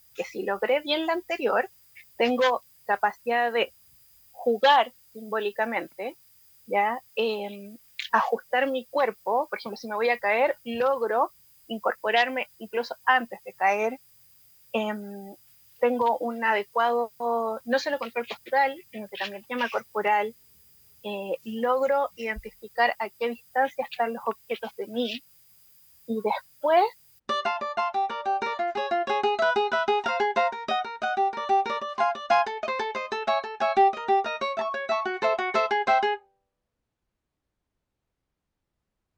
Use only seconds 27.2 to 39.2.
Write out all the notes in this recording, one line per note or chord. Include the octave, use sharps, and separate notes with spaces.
D5
F5 A5 C6
D5
F5 A5 C6
G4
A#4 D5
G4
A#4 D5
F4
G#4 C#5
F4
G#4 C#5
G#4
B4 E5
G#4
B4 E5
G#4
C5 F5 A#5
G#4
C5 F5 A#5
A#4
D#5 F#5
A#4
D#5 F#5
G4
A#4 D5
G4
A#4 D5
D5
F5 G#5 C6
D5
F5 G#5 C6
A4
D#5
C5
A4
C5 D#5
A4
C#5 E5 G#5
A4
C#5 E5 G#5
G4
A#4 D#5
G4
A#4 D#5
C#5
E5 A5 C#6
C#5
E5 A5 C#6
F#4
A4 C5 E5
F#4
A4 C5 E5
G#4
C5 E5 G5
G#4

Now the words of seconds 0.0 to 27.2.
que si logré bien la anterior, tengo capacidad de jugar simbólicamente, ya em, ajustar mi cuerpo, por ejemplo, si me voy a caer, logro incorporarme incluso antes de caer. Em, tengo un adecuado, no solo control postural, sino que también tema corporal. Eh, logro identificar a qué distancia están los objetos de mí. Y después